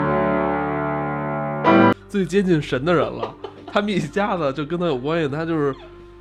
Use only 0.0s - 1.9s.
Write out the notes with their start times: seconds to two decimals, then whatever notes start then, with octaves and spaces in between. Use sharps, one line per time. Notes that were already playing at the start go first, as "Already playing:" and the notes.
Already playing: D2 D3 F#3
1.64 A2 G3 B3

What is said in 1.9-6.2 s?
最接近神的人了。他们一家子就跟他有关系，他就是